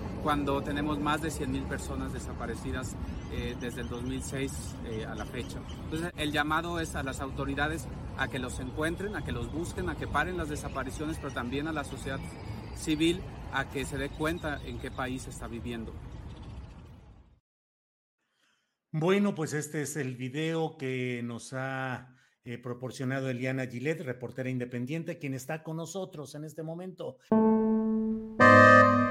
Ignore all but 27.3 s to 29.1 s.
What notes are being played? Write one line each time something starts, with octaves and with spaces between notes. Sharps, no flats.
A3
G#2 B3 C5 D5 D#5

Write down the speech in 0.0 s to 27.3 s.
cuando tenemos más de 100.000 personas desaparecidas eh, desde el 2006 eh, a la fecha. Entonces, el llamado es a las autoridades a que los encuentren, a que los busquen, a que paren las desapariciones, pero también a la sociedad civil a que se dé cuenta en qué país está viviendo. Bueno, pues este es el video que nos ha eh, proporcionado Eliana Gillet, reportera independiente, quien está con nosotros en este momento.